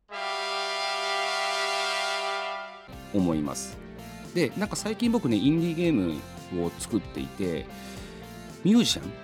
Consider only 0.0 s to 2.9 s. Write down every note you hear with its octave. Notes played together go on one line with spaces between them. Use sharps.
G3 F#4 G4 E5 F5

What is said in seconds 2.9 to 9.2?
思います。でなんか最近僕ねインディーゲームを作っていてミュージシャ